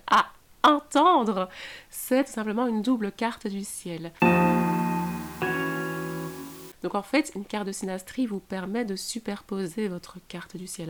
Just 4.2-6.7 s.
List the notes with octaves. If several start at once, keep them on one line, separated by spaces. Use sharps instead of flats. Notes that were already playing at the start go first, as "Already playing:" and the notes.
D#2 F3 D#5 A5
E3 C#4 F#4 G#6